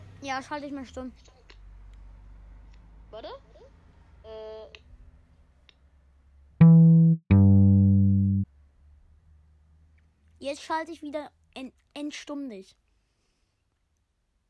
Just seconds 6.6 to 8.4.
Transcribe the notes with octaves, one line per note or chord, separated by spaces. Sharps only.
E3
G2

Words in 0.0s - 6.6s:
Ja, schalte ich mal stumm. Warte. Äh,